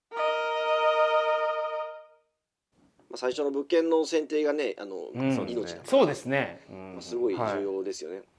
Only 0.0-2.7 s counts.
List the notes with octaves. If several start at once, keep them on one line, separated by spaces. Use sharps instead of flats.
A#4 D#5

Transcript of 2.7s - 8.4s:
まあ最初の物件の選定がねあの、うん。命だから。そうですね、うん。まあすごい重要ですよね。